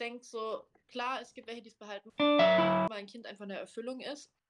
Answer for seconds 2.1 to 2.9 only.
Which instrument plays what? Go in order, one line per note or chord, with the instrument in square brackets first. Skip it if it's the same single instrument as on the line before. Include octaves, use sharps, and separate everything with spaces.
[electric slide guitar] D4
F#3 E5
E4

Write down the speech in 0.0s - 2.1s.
denke, so, klar, es gibt welche, die es behalten,